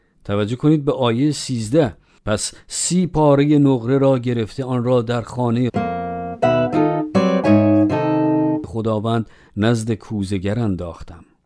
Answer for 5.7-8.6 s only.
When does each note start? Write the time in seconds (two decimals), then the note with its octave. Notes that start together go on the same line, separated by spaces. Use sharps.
5.74 F2 A#3
6.42 D#2 B2 B4 E5 F#5
6.72 D#3 D#4 F4 A4
7.15 F#3 G3 C4 B4 C#5 D5
7.44 G#2 F3 D#4 C#5 E5 G#5
7.89 C3 D#3 D#4 A4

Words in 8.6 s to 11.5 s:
خداوند نزد کوزگر انداختم.